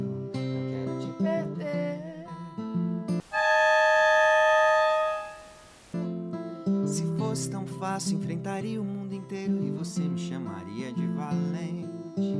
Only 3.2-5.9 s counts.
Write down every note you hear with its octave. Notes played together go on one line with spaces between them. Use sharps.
D#5 G#5 A5